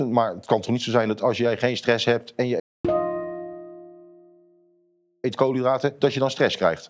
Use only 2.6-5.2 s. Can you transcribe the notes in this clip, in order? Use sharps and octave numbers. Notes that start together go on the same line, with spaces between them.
F4 D#5